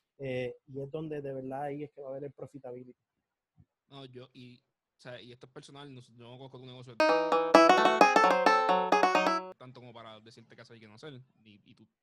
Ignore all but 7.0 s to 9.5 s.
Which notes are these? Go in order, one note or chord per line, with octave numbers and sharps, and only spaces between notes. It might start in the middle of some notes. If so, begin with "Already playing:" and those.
Already playing: D#4
E3
E3
E3 E4
F#4
A3
F#4
C4 G#4
A4
F#3
C5
C4 A4
F#3
F#3 G#4
F#4
F#3 D#4
E4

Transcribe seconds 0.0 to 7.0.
eh, y es donde de verdad ahí es que va a haber el profitability. No, yo, y, o sea, y esto es personal, no, yo no conozco tu negocio